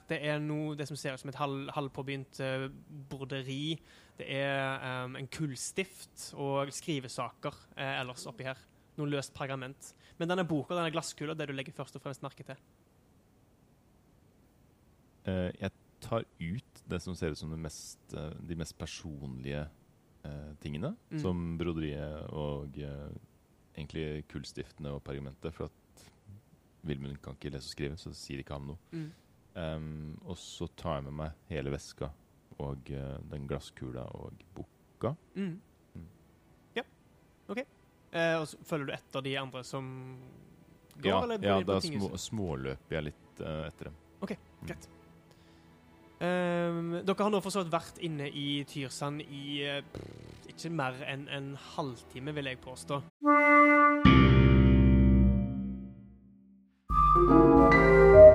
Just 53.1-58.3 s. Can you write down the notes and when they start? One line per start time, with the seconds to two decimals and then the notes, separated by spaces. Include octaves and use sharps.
53.23 D4
54.05 C2 A#2
56.90 G1 D6 D#6
57.15 F3 D6
57.28 C#3 A#3 E4 G#5
57.56 A1 C#5 E5 D6
57.72 G4 A#4 C5 B6
58.14 F2 D#5